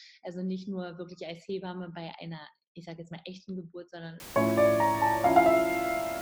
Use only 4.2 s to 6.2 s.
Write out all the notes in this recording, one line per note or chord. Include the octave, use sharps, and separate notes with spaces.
A2 F3 C#4 E4 C#5
D5
A#5
A5
F3 C#4 E4 F5
F5
E5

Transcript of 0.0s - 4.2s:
Also nicht nur wirklich als Hebamme bei einer, ich sage jetzt mal echten Geburt, sondern